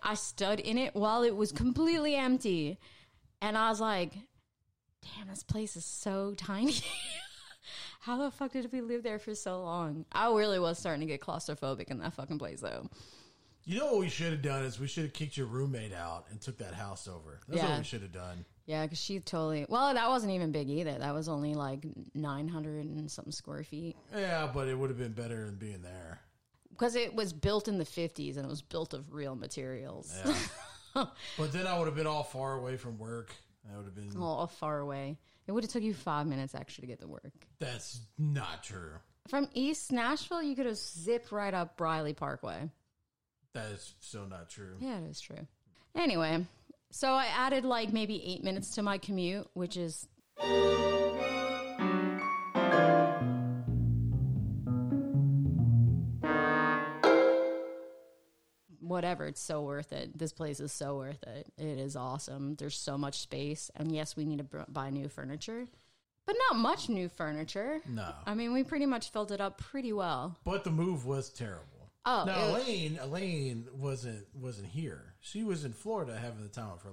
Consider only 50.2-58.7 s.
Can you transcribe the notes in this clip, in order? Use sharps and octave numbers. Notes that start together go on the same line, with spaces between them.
D#2 B3 G4 A#4 D5 A#5
C4 F#5 D#6
F#3 G3 D4 F#4
C#6 C#7
F3 G3 C4 E4 F4
D3 E3 F4 D5 G#6
B2
A#1
C2
G#1
B2
C#4
C#3
E2
A#2
E2
D3 D#3 B3 D#4
E4 A#4 C5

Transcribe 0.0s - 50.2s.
I stood in it while it was completely empty. And I was like, damn, this place is so tiny. how the fuck did we live there for so long? I really was starting to get claustrophobic in that fucking place though. You know what we should have done is we should have kicked your roommate out and took that house over. That's Yeah. what we should have done. Yeah, because she totally. Well, that wasn't even big either. That was only like 900 and something square feet. Yeah, but it would have been better than being there. Because it was built in the 50s and it was built of real materials But then I would have been all far away from work. I would have been. all far away it would have took you five minutes actually to get to work That's not true. from east nashville you could have zipped right up briley parkway That is so not true. yeah it is true anyway so i added like maybe eight minutes to my commute which is